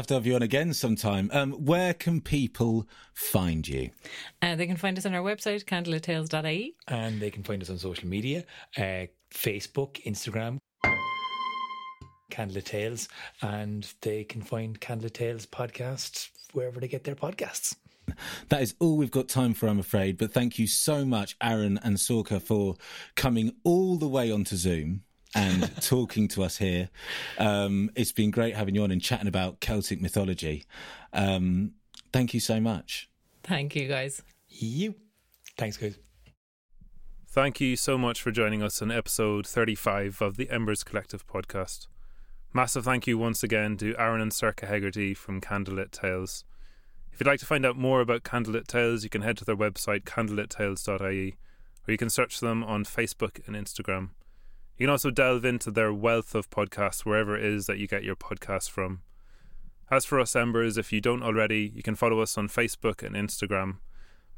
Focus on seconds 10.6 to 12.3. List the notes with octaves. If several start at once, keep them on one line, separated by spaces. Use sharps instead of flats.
C6 C7